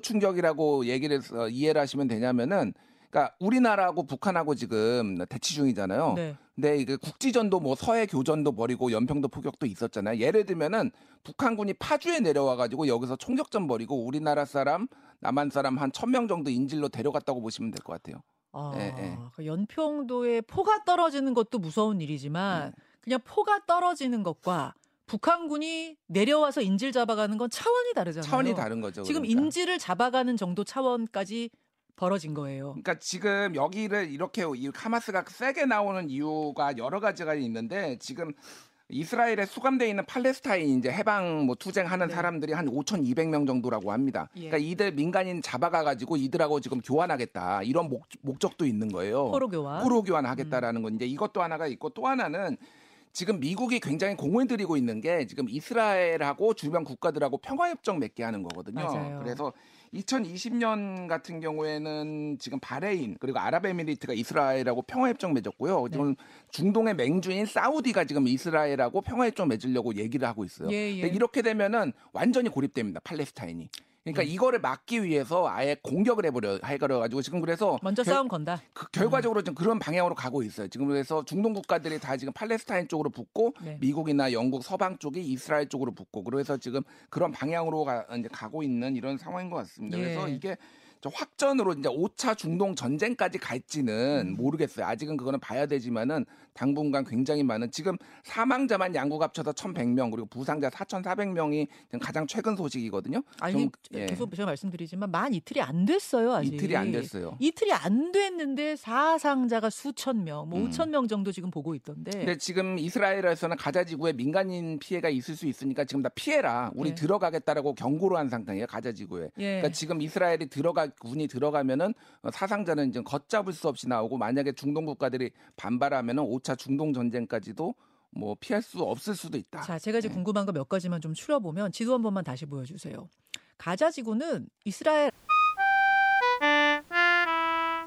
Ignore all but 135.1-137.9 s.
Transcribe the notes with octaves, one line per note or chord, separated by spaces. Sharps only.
D#6
G5
B4
D4
F4
E4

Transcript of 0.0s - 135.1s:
충격이라고 얘기를 해서 이해를 하시면 되냐면은 그러니까 우리나라하고 북한하고 지금 대치 중이잖아요. 네. 근데 이게 국지전도 뭐 서해 교전도 벌이고 연평도 포격도 있었잖아요. 예를 들면은 북한군이 파주에 내려와 가지고 여기서 총격전 벌이고 우리나라 사람, 남한 사람 한천명 정도 인질로 데려갔다고 보시면 될것 같아요. 아, 예, 예. 그 연평도에 포가 떨어지는 것도 무서운 일이지만 그냥 포가 떨어지는 것과 북한군이 내려와서 인질 잡아가는 건 차원이 다르잖아요. 차원이 다른 거죠. 지금 그러니까. 인질을 잡아가는 정도 차원까지 벌어진 거예요. 그러니까 지금 여기를 이렇게 이 하마스가 세게 나오는 이유가 여러 가지가 있는데 지금 이스라엘에 수감돼 있는 팔레스타인 이제 해방 뭐 투쟁하는 네. 사람들이 한 5,200명 정도라고 합니다. 예. 그러니까 이들 민간인 잡아가 가지고 이들하고 지금 교환하겠다 이런 목, 목적도 있는 거예요. 포로 교환. 포로 교환하겠다라는 건 이제 이것도 하나가 있고 또 하나는 지금 미국이 굉장히 공을 들이고 있는 게 지금 이스라엘하고 주변 국가들하고 평화협정 맺게 하는 거거든요. 맞아요. 그래서 2020년 같은 경우에는 지금 바레인 그리고 아랍에미리트가 이스라엘하고 평화협정 맺었고요. 네. 지금 중동의 맹주인 사우디가 지금 이스라엘하고 평화협정 맺으려고 얘기를 하고 있어요. 예, 예. 이렇게 되면은 완전히 고립됩니다. 팔레스타인이. 그러니까 이거를 막기 위해서 아예 공격을 해버려 해버려 가지고 지금 그래서 먼저 결- 싸움 건다. 그 결과적으로 지금 그런 방향으로 가고 있어요. 지금 그래서 중동 국가들이 다 지금 팔레스타인 쪽으로 붙고 네. 미국이나 영국 서방 쪽이 이스라엘 쪽으로 붙고 그래서 지금 그런 방향으로 가, 이제 가고 있는 이런 상황인 것 같습니다. 예. 그래서 이게 저 확전으로 이제 5차 중동 전쟁까지 갈지는 음. 모르겠어요. 아직은 그거는 봐야 되지만은 당분간 굉장히 많은 지금 사망자만 양국 합쳐서 1,100명 그리고 부상자 4,400명이 가장 최근 소식이거든요. 아니 좀, 예. 계속 제가 말씀드리지만 만 이틀이 안 됐어요 아직. 이틀이 안 됐어요. 이틀이 안 됐는데 사상자가 수천 명, 뭐 음. 오천 명 정도 지금 보고 있던데. 근데 지금 이스라엘에서는 가자 지구에 민간인 피해가 있을 수 있으니까 지금 다 피해라. 우리 예. 들어가겠다라고 경고를 한 상태예요. 가자 지구에. 예. 그러니까 지금 이스라엘이 들어가 군이 들어가면은 어, 사상자는 지금 걷잡을 수 없이 나오고 만약에 중동 국가들이 반발하면은 5차 중동 전쟁까지도 뭐 피할 수 없을 수도 있다. 자, 제가 이제 네. 궁금한 거몇 가지만 좀 추려 보면 지도 한 번만 다시 보여 주세요. 가자 지구는 이스라엘